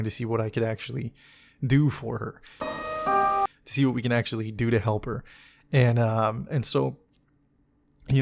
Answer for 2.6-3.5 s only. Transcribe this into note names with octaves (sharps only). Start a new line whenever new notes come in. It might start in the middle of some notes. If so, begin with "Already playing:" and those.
D#5
G4